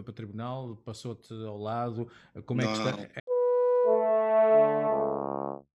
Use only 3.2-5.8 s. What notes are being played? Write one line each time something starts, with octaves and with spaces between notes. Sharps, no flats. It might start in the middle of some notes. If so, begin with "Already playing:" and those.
B4
A3
D3
C#2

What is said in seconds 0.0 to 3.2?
para o tribunal, passou-te ao lado, como é que está?